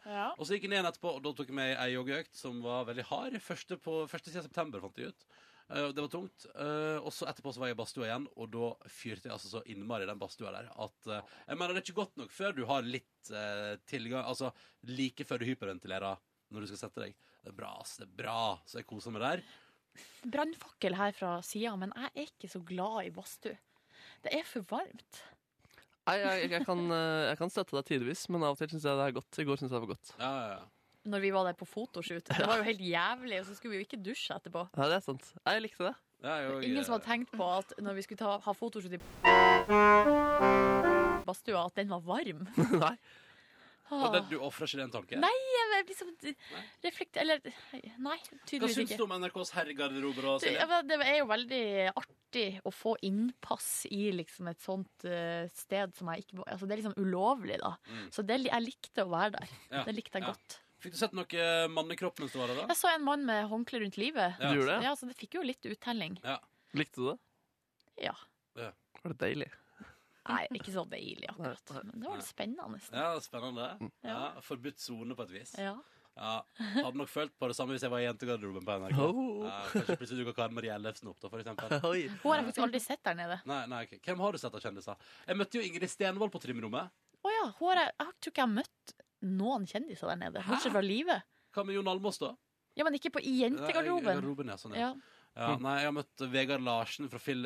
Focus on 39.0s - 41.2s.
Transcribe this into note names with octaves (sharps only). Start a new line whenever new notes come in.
F#2 F#3 F4 A#5 B5
G#3
D4
C3 G3
A2 G3 D4 F4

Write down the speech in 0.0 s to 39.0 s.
Ja. Og så gikk han igjen etterpå, og da tok jeg med ei joggeøkt som var veldig hard. Første, på, første siden september, fant jeg ut. Eh, det var tungt. Eh, og så etterpå så var jeg i badstua igjen, og da fyrte jeg altså så innmari i den badstua der at eh, Jeg mener, det er ikke godt nok før du har litt eh, tilgang Altså like før du hyperventilerer når du skal sette deg. Det er bra, ass. Det er bra. Så jeg koser meg der. Brannfakkel her fra sida, men jeg er ikke så glad i badstue. Det er for varmt. Nei, jeg, jeg, kan, eh, jeg kan støtte deg tidvis, men av og til syns jeg det er godt. I går syns jeg det var godt. Ja, ja, ja. Når vi var der på fotoshoot. Det var jo helt jævlig, og så skulle vi jo ikke dusje etterpå. Ja, det er sant. Jeg likte det. Ja, jo, Ingen som hadde tenkt på at når vi skulle ta, ha fotoshoot i